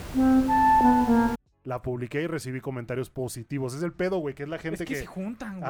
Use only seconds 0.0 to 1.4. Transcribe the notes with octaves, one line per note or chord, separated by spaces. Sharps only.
C4
A5
B3
A#3